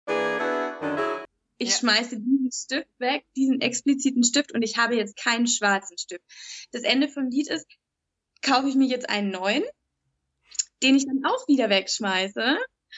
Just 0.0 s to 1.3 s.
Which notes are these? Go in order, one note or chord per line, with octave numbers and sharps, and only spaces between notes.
E3 A#3 D4 G#4
B3 D4 E4 F#4 G#4 B4
F#2 D3 D#3 C#4 D4
F#3 E4 G#4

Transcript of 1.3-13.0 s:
Ich ja. schmeiße diesen Stift weg, diesen expliziten Stift und ich habe jetzt keinen schwarzen Stift. Das Ende vom Lied ist, kaufe ich mir jetzt einen neuen, den ich dann auch wieder wegschmeiße?